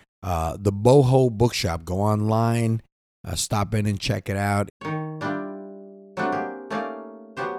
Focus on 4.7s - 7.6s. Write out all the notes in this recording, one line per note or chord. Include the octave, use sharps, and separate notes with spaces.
D#3 C#5
G3 D4 E4 F4 G5
F#3 G3 A3 C4 D4 F#4
A#3 G4 G#4
A3 A#3 C#4 D#4 D5 F5
F#3 B3 F#4 G4 C5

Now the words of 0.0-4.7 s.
uh, the Boho Bookshop. Go online, uh, stop in and check it out.